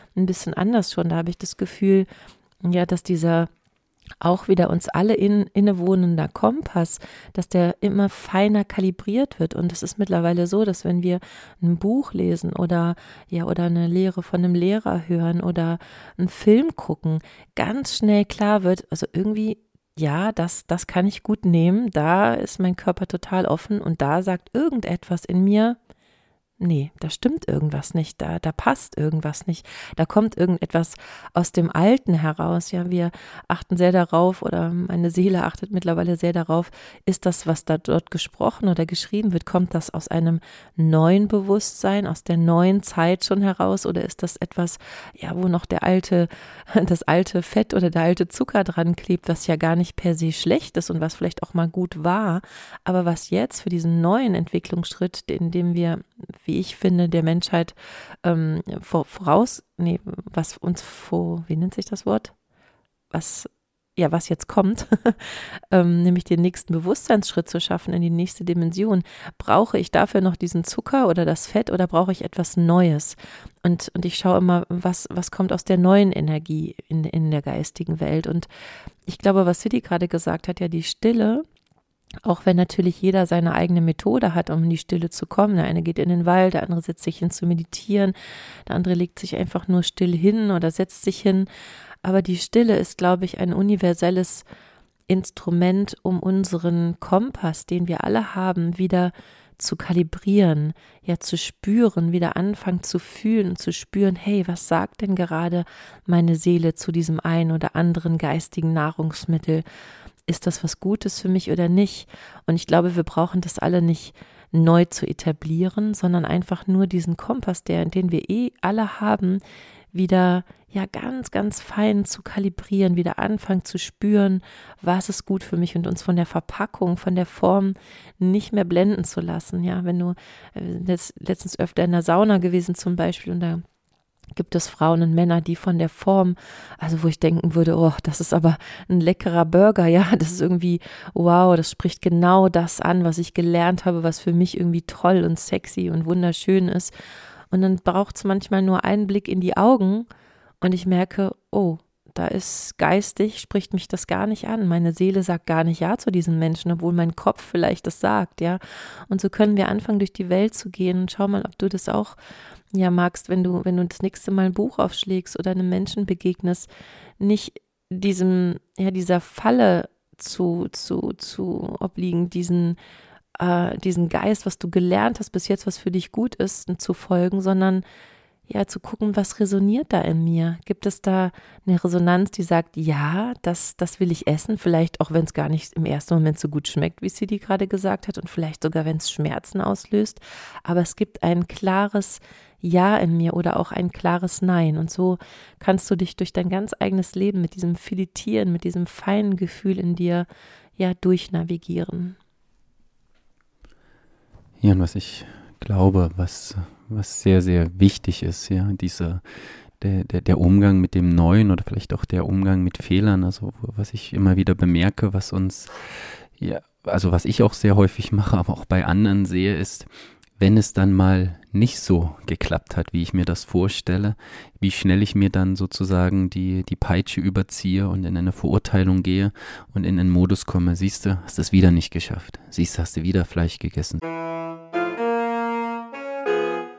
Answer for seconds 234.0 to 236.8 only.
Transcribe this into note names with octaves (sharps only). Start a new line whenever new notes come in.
E3
A2 F3 F4
A#3
C#4
F3 B3 G#4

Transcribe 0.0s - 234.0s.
ein bisschen anders schon. Da habe ich das Gefühl, ja, dass dieser auch wieder uns alle in, innewohnender Kompass, dass der immer feiner kalibriert wird. Und es ist mittlerweile so, dass wenn wir ein Buch lesen oder ja, oder eine Lehre von einem Lehrer hören oder einen Film gucken, ganz schnell klar wird, also irgendwie ja, das, das kann ich gut nehmen, da ist mein Körper total offen und da sagt irgendetwas in mir, nee, da stimmt irgendwas nicht, da, da passt irgendwas nicht, da kommt irgendetwas aus dem Alten heraus. Ja, wir achten sehr darauf oder meine Seele achtet mittlerweile sehr darauf, ist das, was da dort gesprochen oder geschrieben wird, kommt das aus einem neuen Bewusstsein, aus der neuen Zeit schon heraus oder ist das etwas, ja, wo noch der alte, das alte Fett oder der alte Zucker dran klebt, was ja gar nicht per se schlecht ist und was vielleicht auch mal gut war, aber was jetzt für diesen neuen Entwicklungsschritt, in dem wir wie ich finde, der Menschheit ähm, voraus, nee, was uns vor, wie nennt sich das Wort? Was, ja, was jetzt kommt, ähm, nämlich den nächsten Bewusstseinsschritt zu schaffen in die nächste Dimension, brauche ich dafür noch diesen Zucker oder das Fett oder brauche ich etwas Neues? Und, und ich schaue immer, was, was kommt aus der neuen Energie in, in der geistigen Welt. Und ich glaube, was City gerade gesagt hat, ja, die Stille, auch wenn natürlich jeder seine eigene Methode hat, um in die Stille zu kommen. Der eine geht in den Wald, der andere setzt sich hin zu meditieren, der andere legt sich einfach nur still hin oder setzt sich hin. Aber die Stille ist, glaube ich, ein universelles Instrument, um unseren Kompass, den wir alle haben, wieder zu kalibrieren, ja zu spüren, wieder anfangen zu fühlen und zu spüren, hey, was sagt denn gerade meine Seele zu diesem einen oder anderen geistigen Nahrungsmittel? Ist das was Gutes für mich oder nicht? Und ich glaube, wir brauchen das alle nicht neu zu etablieren, sondern einfach nur diesen Kompass, der, den wir eh alle haben, wieder ja ganz, ganz fein zu kalibrieren, wieder anfangen zu spüren, was ist gut für mich und uns von der Verpackung, von der Form nicht mehr blenden zu lassen. Ja, wenn du äh, letztens öfter in der Sauna gewesen zum Beispiel und da gibt es Frauen und Männer, die von der Form, also wo ich denken würde, oh, das ist aber ein leckerer Burger, ja, das ist irgendwie, wow, das spricht genau das an, was ich gelernt habe, was für mich irgendwie toll und sexy und wunderschön ist. Und dann braucht es manchmal nur einen Blick in die Augen und ich merke, oh, da ist geistig, spricht mich das gar nicht an. Meine Seele sagt gar nicht Ja zu diesen Menschen, obwohl mein Kopf vielleicht das sagt, ja. Und so können wir anfangen, durch die Welt zu gehen und schau mal, ob du das auch ja magst, wenn du, wenn du das nächste Mal ein Buch aufschlägst oder einem Menschen begegnest, nicht diesem, ja, dieser Falle zu, zu, zu obliegen, diesen, äh, diesen Geist, was du gelernt hast bis jetzt, was für dich gut ist, zu folgen, sondern ja, zu gucken, was resoniert da in mir? Gibt es da eine Resonanz, die sagt, ja, das, das will ich essen, vielleicht auch wenn es gar nicht im ersten Moment so gut schmeckt, wie sie die gerade gesagt hat, und vielleicht sogar, wenn es Schmerzen auslöst. Aber es gibt ein klares Ja in mir oder auch ein klares Nein. Und so kannst du dich durch dein ganz eigenes Leben mit diesem Filetieren, mit diesem feinen Gefühl in dir ja durchnavigieren. Ja, und was ich glaube, was was sehr, sehr wichtig ist, ja, dieser, der, der, der Umgang mit dem Neuen oder vielleicht auch der Umgang mit Fehlern, also was ich immer wieder bemerke, was uns, ja, also was ich auch sehr häufig mache, aber auch bei anderen sehe, ist, wenn es dann mal nicht so geklappt hat, wie ich mir das vorstelle, wie schnell ich mir dann sozusagen die, die Peitsche überziehe und in eine Verurteilung gehe und in einen Modus komme, siehst du, hast es wieder nicht geschafft. Siehst du, hast du wieder Fleisch gegessen.